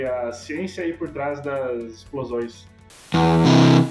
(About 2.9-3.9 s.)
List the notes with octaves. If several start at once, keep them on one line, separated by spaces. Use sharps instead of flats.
E2
C3 E3